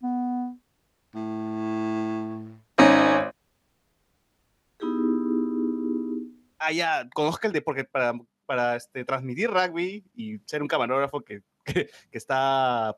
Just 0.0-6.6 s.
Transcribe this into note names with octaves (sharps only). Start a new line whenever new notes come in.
B3
A2
G#1 C#4 D#4
B3 D#4 E4 G4 G#4